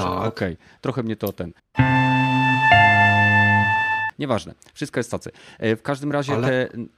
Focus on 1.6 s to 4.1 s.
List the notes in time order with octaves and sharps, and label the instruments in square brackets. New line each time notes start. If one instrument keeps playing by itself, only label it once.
[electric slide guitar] C3 [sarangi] A5
[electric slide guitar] G#2 F5